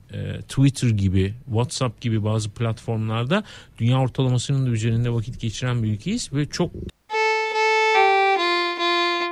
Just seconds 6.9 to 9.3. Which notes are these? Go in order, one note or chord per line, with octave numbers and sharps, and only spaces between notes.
A4
A4
G4
F4
F4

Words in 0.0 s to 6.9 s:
e, Twitter gibi, WhatsApp gibi bazı platformlarda dünya ortalamasının da üzerinde vakit geçiren bir ülkeyiz ve çok